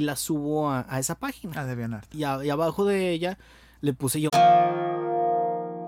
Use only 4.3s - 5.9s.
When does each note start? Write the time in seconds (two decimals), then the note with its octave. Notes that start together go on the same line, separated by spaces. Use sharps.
4.33 D#3 F3 A#3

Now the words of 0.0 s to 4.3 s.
la subo a, esa página. A DeviantArt. Y, y abajo de ella le puse yo